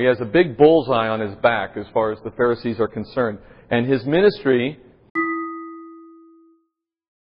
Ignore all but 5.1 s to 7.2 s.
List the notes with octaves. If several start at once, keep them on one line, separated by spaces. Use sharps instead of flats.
E4 D#6 B6